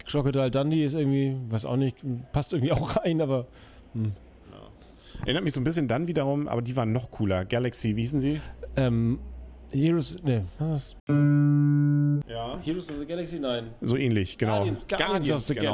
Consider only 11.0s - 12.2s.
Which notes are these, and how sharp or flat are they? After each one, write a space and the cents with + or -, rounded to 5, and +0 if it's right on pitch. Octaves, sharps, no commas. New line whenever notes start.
D3 -15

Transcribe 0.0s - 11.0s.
Crocodile Dundee ist irgendwie, weiß auch nicht, passt irgendwie auch rein, aber Erinnert mich so ein bisschen dann wiederum, aber die waren noch cooler. Galaxy, wie hießen sie? ähm, Heroes, ne, was?